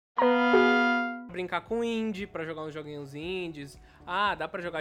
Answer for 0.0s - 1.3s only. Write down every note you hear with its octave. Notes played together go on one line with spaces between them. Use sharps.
B3 B4 F5 A#5
F#4 G#4